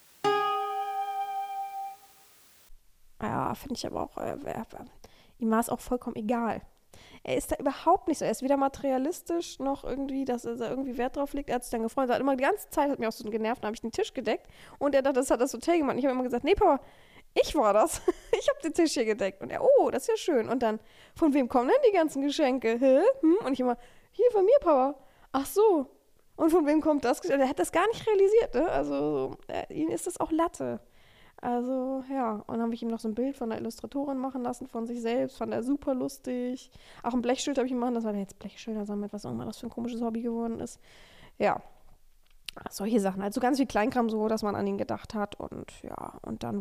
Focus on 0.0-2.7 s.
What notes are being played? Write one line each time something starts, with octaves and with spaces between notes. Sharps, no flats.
G#4 G5